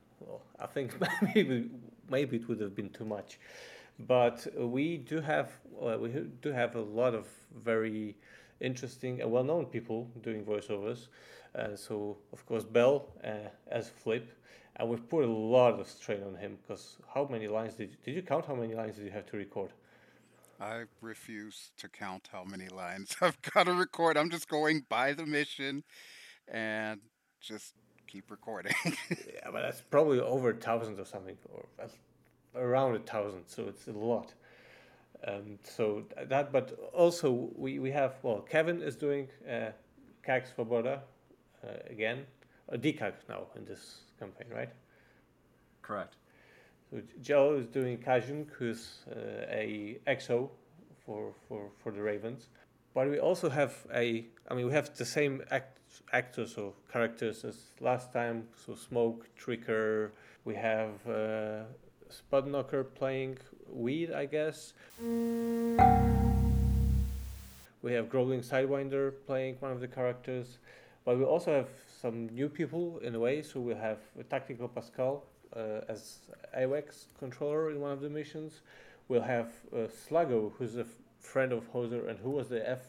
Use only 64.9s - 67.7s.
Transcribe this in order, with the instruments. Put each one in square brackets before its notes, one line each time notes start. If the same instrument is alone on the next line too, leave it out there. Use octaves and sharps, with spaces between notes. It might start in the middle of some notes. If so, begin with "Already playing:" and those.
[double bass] A#3
[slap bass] C2 G2 B2 [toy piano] F#5 G5